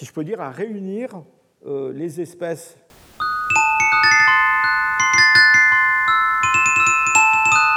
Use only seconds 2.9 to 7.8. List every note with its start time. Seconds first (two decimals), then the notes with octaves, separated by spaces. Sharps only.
3.20 D#6 F#6
3.50 E7
3.56 A5 D#7
3.80 C#7
3.92 D#6 F#6
4.03 A6
4.11 C7
4.20 A6
4.28 C6
4.64 F#6
5.00 C6 C7
5.14 C7
5.18 A6
5.35 F#6 A6
5.54 C7
5.72 C6
6.08 E6
6.43 C6 D#7
6.54 E7
6.66 D#7
6.76 E6 E7
6.87 D#7
7.07 D#7
7.15 A5 E7
7.33 E7
7.46 E7
7.52 D#6 F#6 D#7